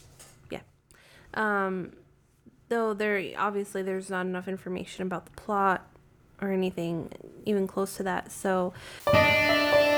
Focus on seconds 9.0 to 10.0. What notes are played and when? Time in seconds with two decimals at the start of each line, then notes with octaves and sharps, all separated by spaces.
9.07 D5
9.14 D4 D#5
9.49 E5
9.72 D5